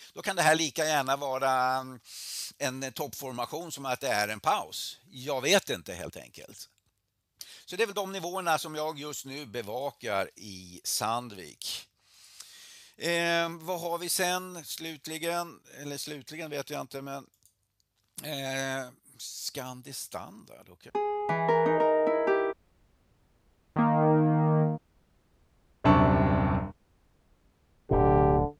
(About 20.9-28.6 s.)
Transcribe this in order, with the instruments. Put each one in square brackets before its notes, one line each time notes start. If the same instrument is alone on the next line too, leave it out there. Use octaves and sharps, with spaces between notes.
[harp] G#4
E3
A#4
D#4
A#4
E4
G4
[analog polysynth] D#3 A#3
[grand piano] D#1 F#2 C3 D4 A5 C#6
[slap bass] D1 D2 B2 [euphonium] D3 [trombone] G4